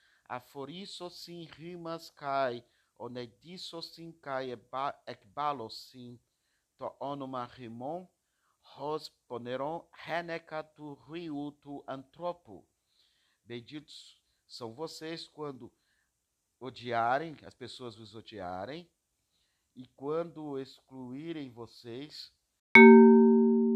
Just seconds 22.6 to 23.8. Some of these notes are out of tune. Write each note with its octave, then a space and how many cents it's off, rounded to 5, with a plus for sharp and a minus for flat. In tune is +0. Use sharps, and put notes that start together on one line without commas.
A#3 -25 G4 -20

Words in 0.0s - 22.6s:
aforisosin rimas kai onedisosin kai ekbalosin to onoma rimon, hos poneron renecatu riutu antropo. Benditos são vocês quando odiarem, as pessoas vos odiarem, e quando excluírem vocês